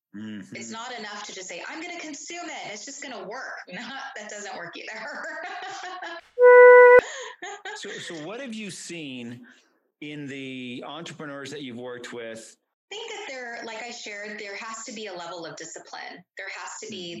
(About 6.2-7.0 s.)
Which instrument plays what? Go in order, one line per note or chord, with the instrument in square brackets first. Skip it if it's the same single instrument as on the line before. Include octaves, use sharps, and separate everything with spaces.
[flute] B4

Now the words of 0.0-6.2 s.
Mm-hmm. It's not enough to just say, I'm going to consume it. It's just going to work. Not, that doesn't work either.